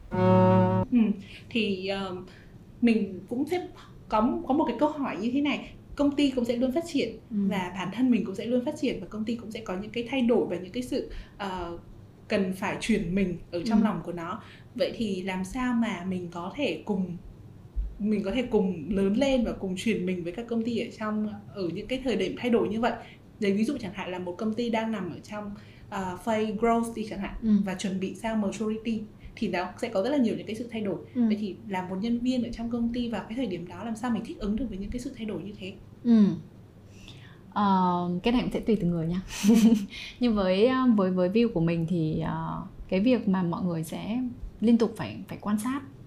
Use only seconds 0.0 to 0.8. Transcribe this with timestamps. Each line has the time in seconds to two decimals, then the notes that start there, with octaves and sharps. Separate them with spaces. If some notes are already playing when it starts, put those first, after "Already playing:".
0.14 A2 F#3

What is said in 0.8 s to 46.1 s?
Ừ. thì uh, mình cũng sẽ có có một cái câu hỏi như thế này công ty cũng sẽ luôn phát triển ừ. và bản thân mình cũng sẽ luôn phát triển và công ty cũng sẽ có những cái thay đổi và những cái sự uh, cần phải chuyển mình ở trong ừ. lòng của nó vậy thì làm sao mà mình có thể cùng mình có thể cùng lớn lên và cùng chuyển mình với các công ty ở trong ở những cái thời điểm thay đổi như vậy lấy ví dụ chẳng hạn là một công ty đang nằm ở trong uh, phase growth đi chẳng hạn ừ. và chuẩn bị sang maturity thì nó sẽ có rất là nhiều những cái sự thay đổi ừ. vậy thì làm một nhân viên ở trong công ty vào cái thời điểm đó làm sao mình thích ứng được với những cái sự thay đổi như thế ừ. Uh, cái này cũng sẽ tùy từng người nha nhưng với ờ, với với view của mình thì uh, cái việc mà mọi người sẽ liên tục phải phải quan sát